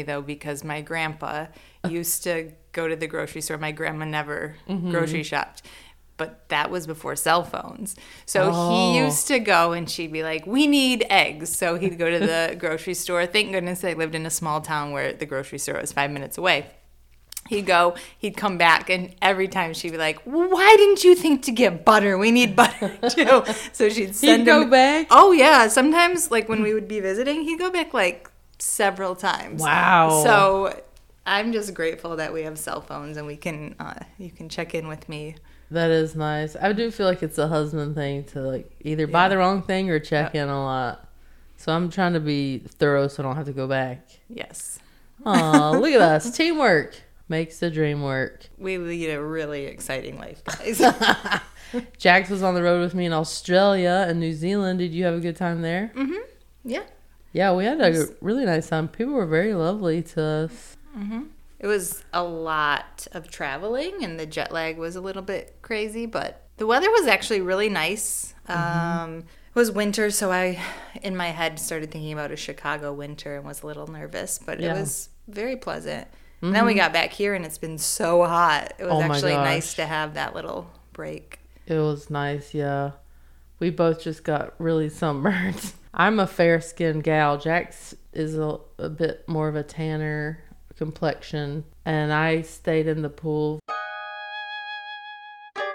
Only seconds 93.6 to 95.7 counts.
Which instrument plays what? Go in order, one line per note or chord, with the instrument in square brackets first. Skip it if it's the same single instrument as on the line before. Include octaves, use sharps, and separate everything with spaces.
[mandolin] D#5 F#5 [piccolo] G#5
[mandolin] G4 G#4 D5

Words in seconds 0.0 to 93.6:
though because my grandpa used to go to the grocery store. My grandma never Mm-hmm. grocery shopped. But that was before cell phones. So Oh. he used to go and she'd be like, We need eggs. So he'd go to the grocery store. Thank goodness they lived in a small town where the grocery store was five minutes away. He'd go, he'd come back, and every time she'd be like, Why didn't you think to get butter? We need butter too. So she'd send He'd go him- back. Oh yeah, sometimes like when we would be visiting, he'd go back like several times. Wow. So I'm just grateful that we have cell phones and we can uh, you can check in with me. That is nice. I do feel like it's a husband thing to like either buy the wrong thing or check in a lot. So I'm trying to be thorough so I don't have to go back. Yes, Aw, look at us. Teamwork makes the dream work. we lead a really exciting life, guys. Jax was on the road with me in Australia and New Zealand. Did you have a good time there? mm-hmm. Yeah, Yeah, we had a really nice time. People were very lovely to us. it was a lot of traveling, and the jet lag was a little bit crazy, but the weather was actually really nice. Um, it was winter, so I, in my head, started thinking about a Chicago winter and was a little nervous, but Yeah. it was very pleasant. And then we mm-hmm. got back here, and it's been so hot. It was Oh actually gosh. nice to have that little break. It was nice, yeah. We both just got really sunburned. I'm a fair skinned gal. Jax is a, a bit more of a tanner complexion. And I stayed in the pool